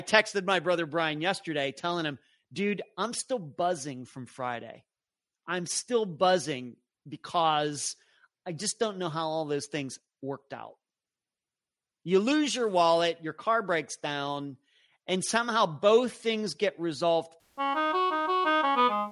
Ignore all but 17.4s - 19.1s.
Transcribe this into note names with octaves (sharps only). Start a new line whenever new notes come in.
C#4
D#4
F#4
D#4
F#4
D#4
C#4
B3
G#3